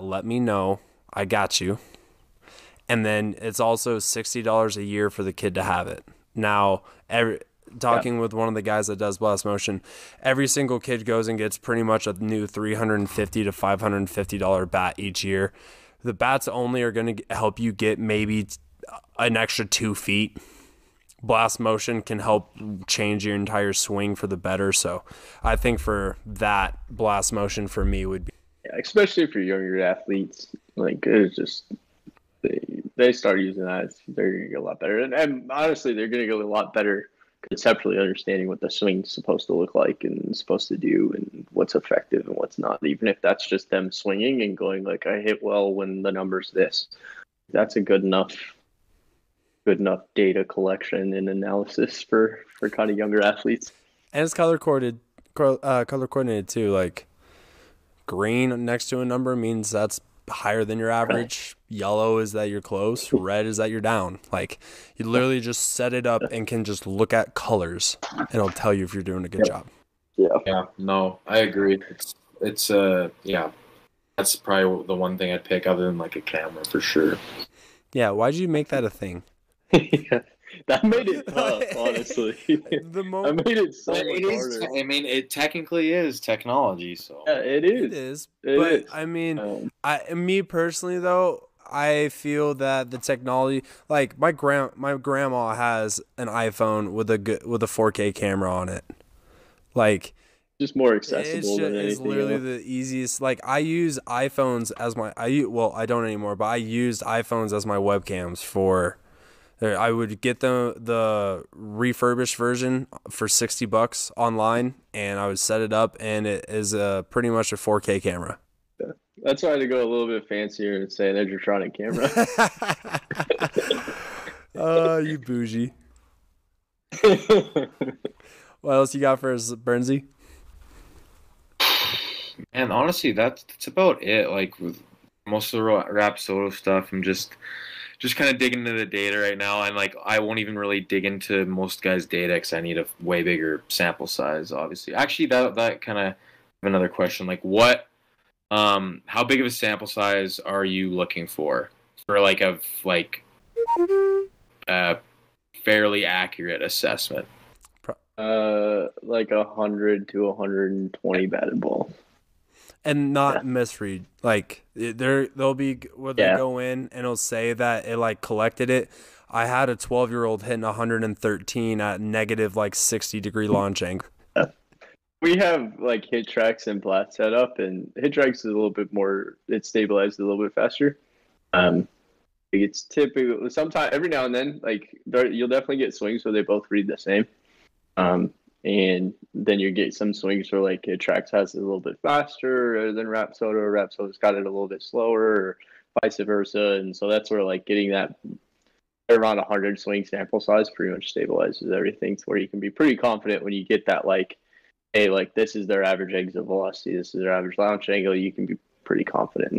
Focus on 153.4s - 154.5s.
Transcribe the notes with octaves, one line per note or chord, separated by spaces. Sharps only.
A#4
A#5
F4
G4